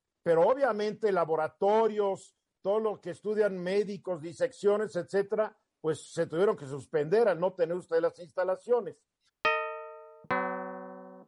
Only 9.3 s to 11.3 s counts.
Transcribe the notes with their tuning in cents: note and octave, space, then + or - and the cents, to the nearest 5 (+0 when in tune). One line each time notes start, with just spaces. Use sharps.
A4 +40 D#5 +0
F#3 +20 B3 +45